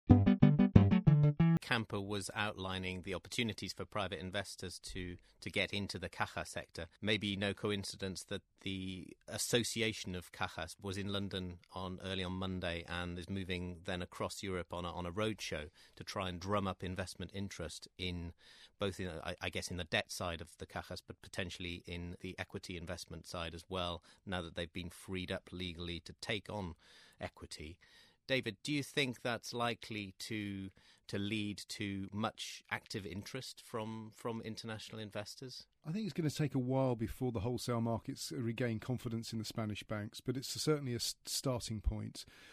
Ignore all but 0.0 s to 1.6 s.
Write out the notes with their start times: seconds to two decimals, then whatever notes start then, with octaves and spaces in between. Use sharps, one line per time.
0.10 G2 B3 D4
0.26 G3 B3
0.42 D3 G3 B3
0.59 G3 B3
0.75 G2 F#3 A3
0.91 F#3 A3
1.07 D3 E3
1.23 D3
1.40 E3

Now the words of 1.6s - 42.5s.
Campa was outlining the opportunities for private investors to, to get into the caja sector. Maybe no coincidence that the Association of Cajas was in London on early on Monday and is moving then across Europe on a, on a roadshow to try and drum up investment interest in both, in, I, I guess, in the debt side of the cajas, but potentially in the equity investment side as well. Now that they've been freed up legally to take on equity. David, do you think that's likely to to lead to much active interest from from international investors? I think it's going to take a while before the wholesale markets regain confidence in the Spanish banks, but it's certainly a starting point.